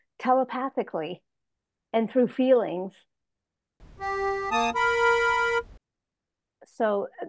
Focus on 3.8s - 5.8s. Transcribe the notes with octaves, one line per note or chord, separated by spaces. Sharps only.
G4
A#3 A5 D#6
A#4 B5